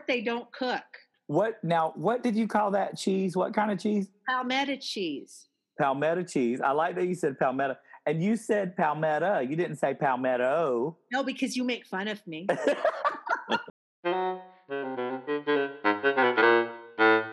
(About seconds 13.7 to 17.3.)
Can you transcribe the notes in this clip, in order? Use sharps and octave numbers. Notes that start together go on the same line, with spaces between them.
F3
F#3
C#3
C3
B2
C3
D3
D3
C#3
G#2
C#3
C3
B2
A2
A#2
A2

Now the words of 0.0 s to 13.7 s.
They don't cook. What now? What did you call that cheese? What kind of cheese? Palmetto cheese. Palmetto cheese. I like that you said palmetto. And you said palmetto. You didn't say palmetto. No, because you make fun of me.